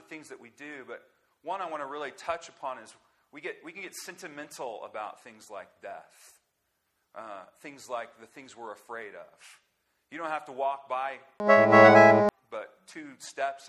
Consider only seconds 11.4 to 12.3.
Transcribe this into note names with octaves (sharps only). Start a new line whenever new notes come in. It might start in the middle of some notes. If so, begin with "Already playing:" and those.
Already playing: G#3
C#5 E5
A2
C#5 E5
G#3 F#5
E5 G#5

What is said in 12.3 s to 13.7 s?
but two steps